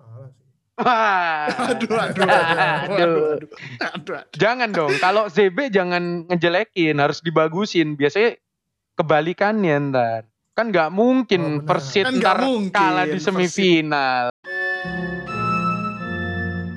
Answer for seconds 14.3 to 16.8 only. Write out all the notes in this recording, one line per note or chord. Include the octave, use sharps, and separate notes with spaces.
F#4 C#5 A6
C#2 F3 G#3
A#2 G#3 A#3 E6
G#3
F#2 F3 A#3 A6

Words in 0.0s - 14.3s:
kalah sih Wah. Aduh, aduh, aduh, aduh, aduh, aduh, aduh. Jangan dong, kalau ZB jangan ngejelekin, harus dibagusin. Biasanya kebalikannya ntar. Kan nggak Oh, mungkin benar. Persit Kan ntar mungkin kalah di semifinal,